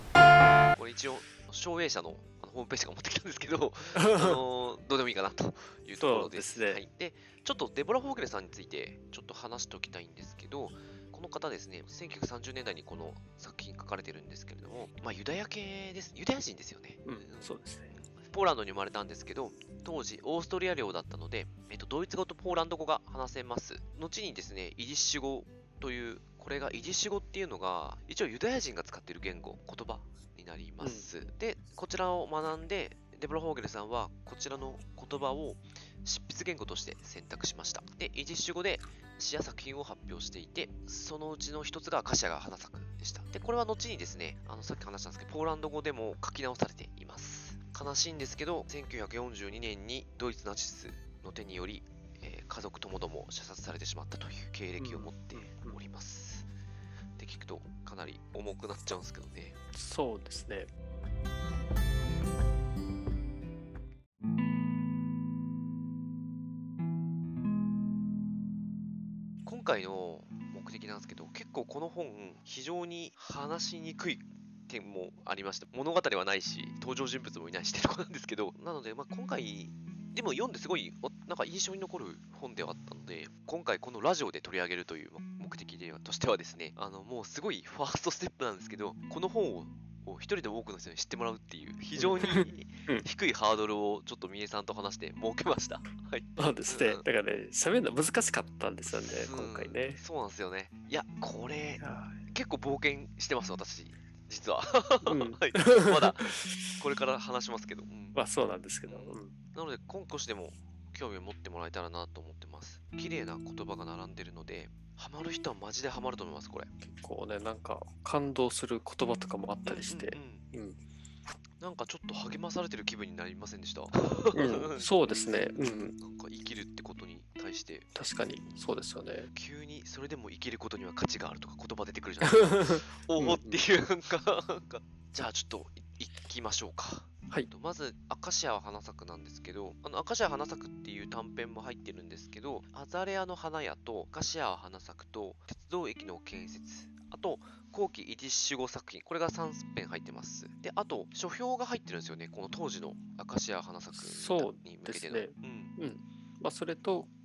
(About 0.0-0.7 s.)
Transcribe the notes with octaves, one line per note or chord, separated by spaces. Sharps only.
D2 F4 F5
D2